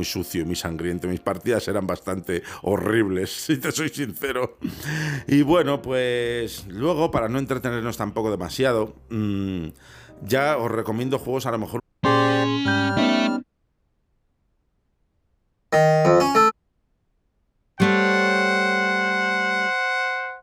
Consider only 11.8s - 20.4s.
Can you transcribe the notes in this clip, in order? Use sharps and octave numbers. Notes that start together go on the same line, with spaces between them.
A#2 C#4 G4 G#4 C5 D5 C6
G#2 G3 F6 G6
A3 B3 C#4 D#4 E5
D#3
F2
C#4
A3
G3 A3 C5 C#5 F#5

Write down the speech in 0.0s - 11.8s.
sucio y muy sangriento. Mis partidas eran bastante horribles, si te soy sincero. Y bueno, pues luego, para no entretenernos tampoco demasiado, mm, ya os recomiendo juegos a lo mejor